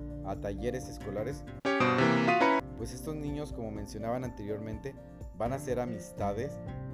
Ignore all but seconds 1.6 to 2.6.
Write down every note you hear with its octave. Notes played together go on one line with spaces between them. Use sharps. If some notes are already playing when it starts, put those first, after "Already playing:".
C#4 G4 C#5
G2 B2 C5 D#6 D7
C3 E3 A#3
F4 F#4 F5 D#6 B6 D#7
C#4 E4 B4 A#5 B5 C#7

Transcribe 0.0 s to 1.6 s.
a talleres escolares,